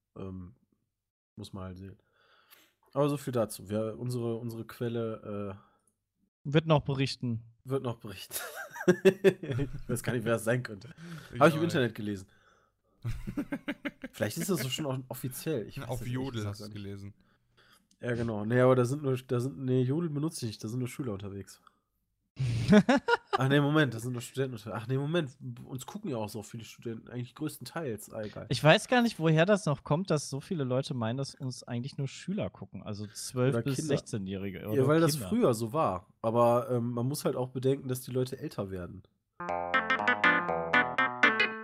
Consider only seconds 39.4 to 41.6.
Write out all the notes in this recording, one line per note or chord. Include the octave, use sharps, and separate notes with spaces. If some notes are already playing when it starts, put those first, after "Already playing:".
Already playing: F3
F2
A3 C4
C4
G#2
B3
F3 B3 D4
E2
B2 B3 D4
B2 C4
A3 B3 D4
G#4 B4